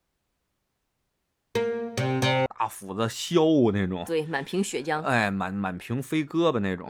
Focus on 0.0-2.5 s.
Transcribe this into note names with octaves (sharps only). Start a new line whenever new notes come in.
A#3
C3
C3